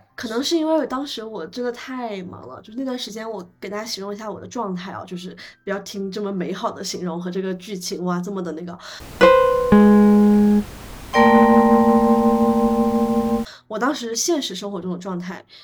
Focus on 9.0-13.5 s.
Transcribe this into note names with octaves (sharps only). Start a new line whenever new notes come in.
B4 C5
G#3
A3 A#3 A#4 D5 G5 C6